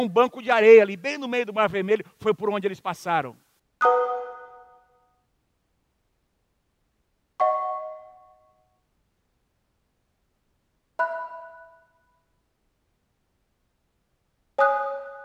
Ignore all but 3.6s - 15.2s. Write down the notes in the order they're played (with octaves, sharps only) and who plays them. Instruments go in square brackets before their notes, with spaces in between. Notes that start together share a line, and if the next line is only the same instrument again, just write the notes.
[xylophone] B4 F#5 A#5 D#6 F#6
D#5 F#5 C#6
E5 B5 F#6
C#5 G#5 D#6 F#6